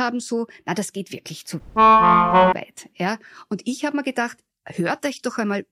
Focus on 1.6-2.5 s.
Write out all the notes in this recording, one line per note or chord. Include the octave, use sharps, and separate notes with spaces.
A3
F3
F#3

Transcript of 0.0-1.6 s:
haben, so, na, das geht wirklich zu